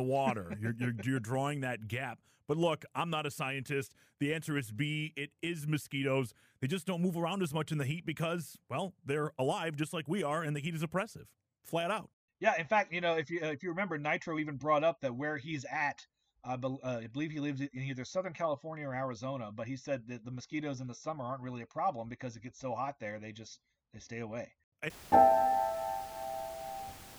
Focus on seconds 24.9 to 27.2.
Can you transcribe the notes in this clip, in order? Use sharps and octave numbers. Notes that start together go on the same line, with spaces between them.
E5 G5 A5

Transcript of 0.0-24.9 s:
water. you're, you're, you're, drawing that gap. But look, I'm not a scientist. The answer is B. It is mosquitoes. They just don't move around as much in the heat because, well, they're alive just like we are, and the heat is oppressive, flat out. Yeah, in fact, you know, if you uh, if you remember, Nitro even brought up that where he's at. Uh, I believe he lives in either Southern California or Arizona, but he said that the mosquitoes in the summer aren't really a problem because it gets so hot there. They just they stay away. I